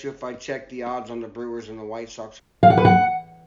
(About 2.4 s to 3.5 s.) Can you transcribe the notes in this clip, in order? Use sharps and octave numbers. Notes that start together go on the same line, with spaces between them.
F5
F#5
B4
F#5